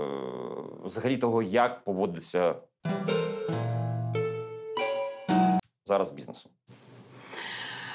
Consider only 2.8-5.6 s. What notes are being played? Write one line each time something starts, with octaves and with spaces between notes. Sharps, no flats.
E3 G3
A4 A#4 C5
A#2 E3
A4
C#5 G5 B5
F#3 G#3 D#4 E4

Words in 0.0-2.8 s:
взагалі того, як поводиться